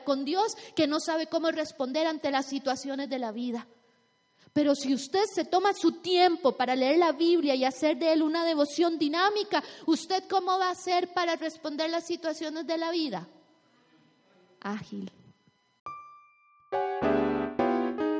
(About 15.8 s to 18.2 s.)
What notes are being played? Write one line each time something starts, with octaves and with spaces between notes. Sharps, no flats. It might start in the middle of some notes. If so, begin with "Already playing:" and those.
D6
G4 C#5 F#5 G#5
D2 B3 D4 G4 G#4 E5
B3 E4 F4 G4 C#5 G5
D#4 G#4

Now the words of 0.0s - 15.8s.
con Dios que no sabe cómo responder ante las situaciones de la vida. Pero si usted se toma su tiempo para leer la Biblia y hacer de él una devoción dinámica, ¿usted cómo va a hacer para responder las situaciones de la vida? Ágil.